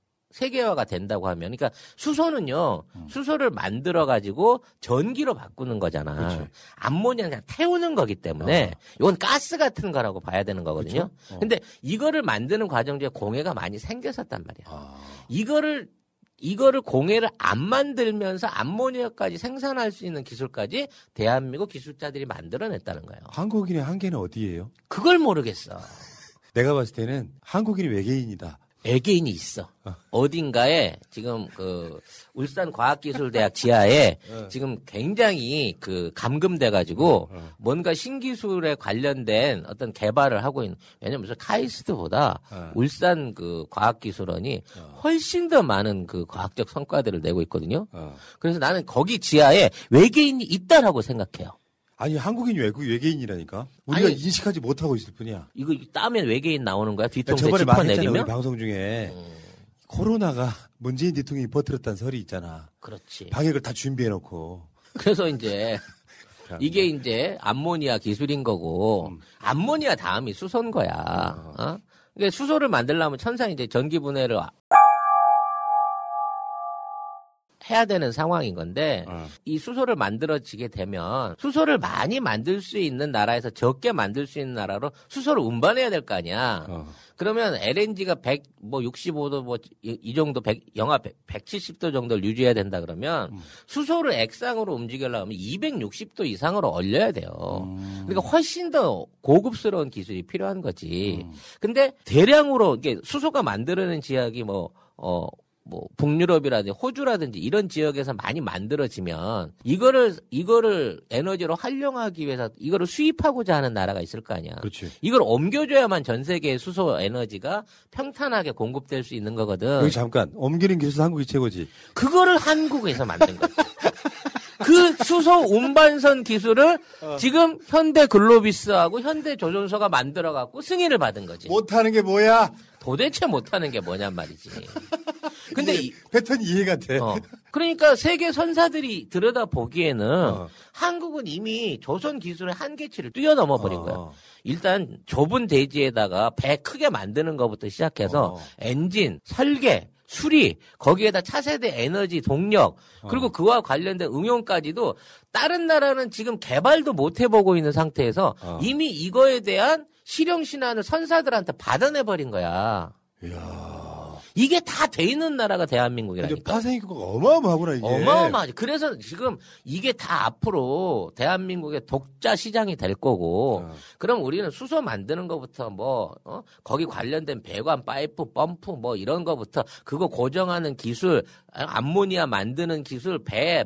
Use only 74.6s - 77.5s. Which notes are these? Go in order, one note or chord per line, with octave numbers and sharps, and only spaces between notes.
F5 G5 G#5 D6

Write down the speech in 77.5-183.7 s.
해야 되는 상황인 건데 어. 이 수소를 만들어지게 되면 수소를 많이 만들 수 있는 나라에서 적게 만들 수 있는 나라로 수소를 운반해야 될 거 아니야. 어. 그러면 LNG가 100, 뭐 65도 뭐 이 정도 100, 영하 100, 170도 정도를 유지해야 된다 그러면 음. 수소를 액상으로 움직이려면 260도 이상으로 얼려야 돼요. 음. 그러니까 훨씬 더 고급스러운 기술이 필요한 거지. 음. 근데 대량으로 이게 수소가 만들어낸 지역이 뭐, 어, 뭐 북유럽이라든지 호주라든지 이런 지역에서 많이 만들어지면 이거를 이거를 에너지로 활용하기 위해서 이거를 수입하고자 하는 나라가 있을 거 아니야. 그렇지. 이걸 옮겨줘야만 전 세계의 수소 에너지가 평탄하게 공급될 수 있는 거거든. 여기 잠깐 옮기는 기술 한국이 최고지. 그거를 한국에서 만든 거지. 그 수소 운반선 기술을 어. 지금 현대 글로비스하고 현대 조선소가 만들어 갖고 승인을 받은 거지. 못하는 게 뭐야? 도대체 못하는 게 뭐냔 말이지. 근데 이, 패턴 이해가 돼. 어, 그러니까 세계 선사들이 들여다 보기에는 한국은 이미 조선 기술의 한계치를 뛰어넘어 버린 거야. 일단 좁은 대지에다가 배 크게 만드는 것부터 시작해서 엔진, 설계, 수리, 거기에다 차세대 에너지 동력, 그리고 그와 관련된 응용까지도 다른 나라는 지금 개발도 못 해보고 있는 상태에서 이미 이거에 대한 실용 신안을 선사들한테 받아내 버린 거야. 이게 다 돼 있는 나라가 대한민국이라니까. 파생이가 어마어마하구나 이게. 어마어마하지. 그래서 지금 이게 다 앞으로 대한민국의 독자 시장이 될 거고, 그럼 우리는 수소 만드는 것부터 뭐, 어? 거기 관련된 배관, 파이프, 펌프 뭐 이런 거부터 그거 고정하는 기술, 암모니아 만드는 기술, 배,